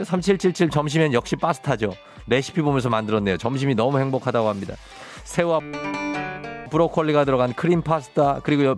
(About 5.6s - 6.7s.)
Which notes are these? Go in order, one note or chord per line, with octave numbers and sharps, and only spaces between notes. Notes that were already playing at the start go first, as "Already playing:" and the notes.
Already playing: D3
D4
G3
D4
D3 F#3 F#4
A#3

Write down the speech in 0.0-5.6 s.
3777 점심엔 역시 파스타죠. 레시피 보면서 만들었네요. 점심이 너무 행복하다고 합니다. 새우와